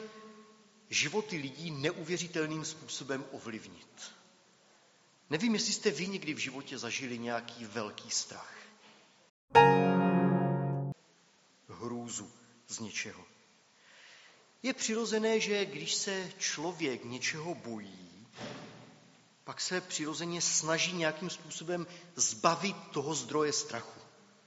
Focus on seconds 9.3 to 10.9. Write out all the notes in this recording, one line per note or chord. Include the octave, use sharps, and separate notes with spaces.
C#3 F3 F#3 A#4 G#5 A#5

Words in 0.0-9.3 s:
životy lidí neuvěřitelným způsobem ovlivnit. Nevím, jestli jste vy někdy v životě zažili nějaký velký strach,